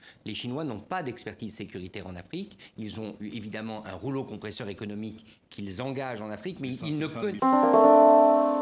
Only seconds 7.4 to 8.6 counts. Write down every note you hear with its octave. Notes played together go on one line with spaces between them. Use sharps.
C4
D4
A#3
A3
D4